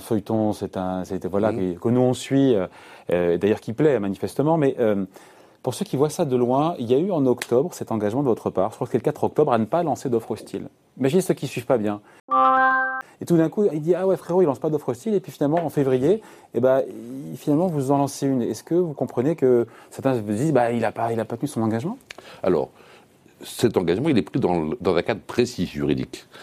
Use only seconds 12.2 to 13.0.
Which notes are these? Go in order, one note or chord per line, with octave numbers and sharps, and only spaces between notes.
C4 D6
E6
G6
G6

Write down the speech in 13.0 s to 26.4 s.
Et tout d'un coup, il dit ah ouais frérot, il lance pas d'offre hostile et puis finalement en février, eh ben finalement vous en lancez une. Est-ce que vous comprenez que certains vous disent bah il a pas pas tenu son engagement? Alors cet engagement, il est pris dans, dans un cadre précis juridique,